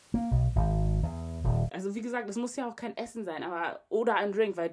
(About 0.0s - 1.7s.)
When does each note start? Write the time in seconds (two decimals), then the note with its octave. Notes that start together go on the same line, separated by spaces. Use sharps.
0.14 A#3
0.31 B1
0.56 G#1
1.03 E2
1.44 D#1